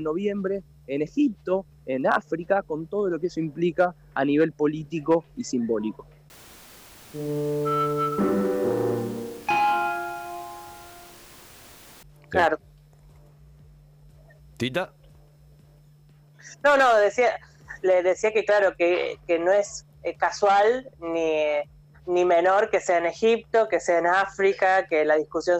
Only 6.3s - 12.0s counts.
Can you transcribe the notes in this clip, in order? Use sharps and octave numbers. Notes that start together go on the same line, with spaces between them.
D3
E6
G3 D4 F#4 B4
A#2
F4 G#5